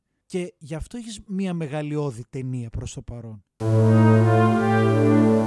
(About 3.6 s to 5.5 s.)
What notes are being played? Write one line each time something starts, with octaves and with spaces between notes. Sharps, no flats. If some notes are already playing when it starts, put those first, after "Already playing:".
Already playing: A2
D#4
F4
A2 G4
D4